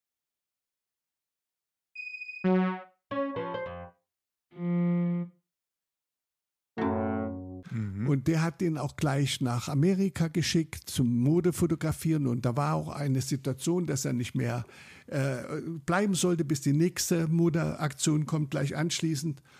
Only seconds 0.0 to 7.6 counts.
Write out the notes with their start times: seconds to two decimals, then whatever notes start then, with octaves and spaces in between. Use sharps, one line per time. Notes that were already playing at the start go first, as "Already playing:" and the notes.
1.95 D#7
2.44 F#3
3.11 C#4
3.36 F3 C#4 B4
3.54 C5
3.66 F2
4.55 F3
6.78 F#2 A2 F#3 A3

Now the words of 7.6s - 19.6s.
Mhm. Und der hat ihn auch gleich nach Amerika geschickt zum Modefotografieren. Und da war auch eine Situation, dass er nicht mehr äh, bleiben sollte, bis die nächste Modeaktion kommt, gleich anschließend.